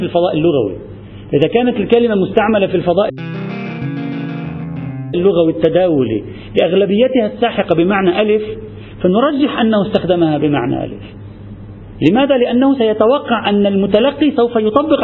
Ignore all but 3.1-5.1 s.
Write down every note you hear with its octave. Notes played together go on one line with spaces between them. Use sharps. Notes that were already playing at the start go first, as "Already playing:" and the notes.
Already playing: C3
E3
G3
A#3
E3
C#3 E3
A#3
E3
A#3
E2
E2
C3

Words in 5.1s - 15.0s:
اللغوي التداولي لأغلبيتها الساحقة بمعنى ألف فنرجح أنه استخدمها بمعنى ألف. لماذا؟ لأنه سيتوقع أن المتلقي سوف يطبق